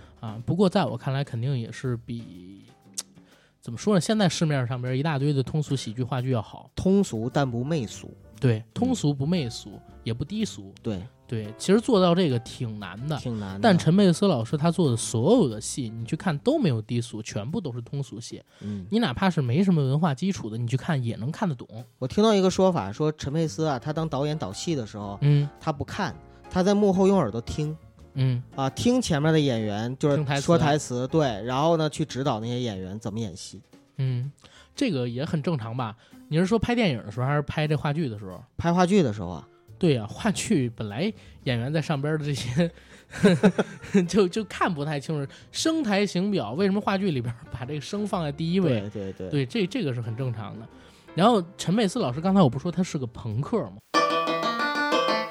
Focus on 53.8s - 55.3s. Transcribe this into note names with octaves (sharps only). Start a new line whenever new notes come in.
E3 D5
E3
E3
A#3
D4
D4
E3 C5
A3